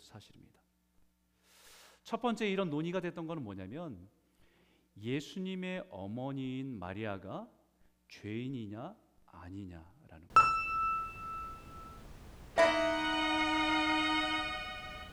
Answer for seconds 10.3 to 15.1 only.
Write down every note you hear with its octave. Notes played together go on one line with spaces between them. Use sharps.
E6
A#3 D#4 E4 D#5 E5 F#5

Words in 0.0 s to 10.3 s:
사실입니다. 첫 번째 이런 논의가 됐던 것은 뭐냐면 예수님의 어머니인 마리아가 죄인이냐 아니냐라는